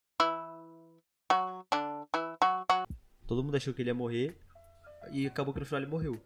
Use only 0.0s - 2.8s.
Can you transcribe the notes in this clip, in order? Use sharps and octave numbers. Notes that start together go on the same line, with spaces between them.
E3 E4
F#3 F#4
D3 D4
E3 E4
F#3 F#4
F#3 F#4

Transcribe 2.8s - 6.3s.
Todo mundo achou que ele ia morrer. E acabou que no final ele morreu.